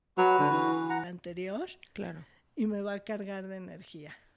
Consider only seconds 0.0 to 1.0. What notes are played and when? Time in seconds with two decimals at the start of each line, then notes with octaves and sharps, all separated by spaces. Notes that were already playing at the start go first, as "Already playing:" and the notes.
0.18 F#3 F#4 B4
0.39 D3
0.51 E3
0.90 F#5 A#5